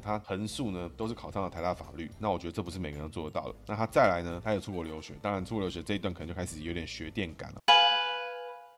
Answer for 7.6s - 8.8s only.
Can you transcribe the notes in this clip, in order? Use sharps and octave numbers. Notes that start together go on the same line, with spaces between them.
B4 F5 G#5